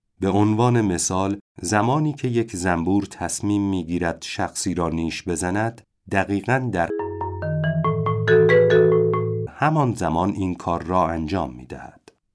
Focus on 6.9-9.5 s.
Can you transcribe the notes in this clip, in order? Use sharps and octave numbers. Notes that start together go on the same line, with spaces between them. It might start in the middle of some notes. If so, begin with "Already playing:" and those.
Already playing: E4 G#4
F#2
F#2
D#3
E3
A2
A2
E3 F#4 A4
A2 G#4 B4
E3 F#4 A4
A2
A2